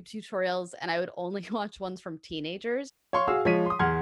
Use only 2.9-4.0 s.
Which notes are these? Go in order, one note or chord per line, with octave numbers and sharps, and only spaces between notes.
C#5 F5 C6 C#6
F#4 G#4 F5 E6
F3 G#3 C#5 B6 D#7
C6 D#6
E2 F#5 C6 F6 G#6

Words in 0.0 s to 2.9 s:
tutorials and i would only watch ones from teenagers